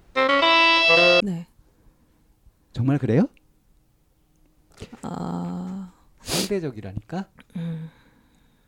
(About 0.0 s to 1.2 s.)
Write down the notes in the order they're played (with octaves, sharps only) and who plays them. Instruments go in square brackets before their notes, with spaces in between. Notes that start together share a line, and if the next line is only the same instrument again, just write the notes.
[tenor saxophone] C4
C#4
[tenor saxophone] E4 [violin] E5
[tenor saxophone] E3
F3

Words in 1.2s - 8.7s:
네. 정말 그래요? 아 상대적이라니까. 음.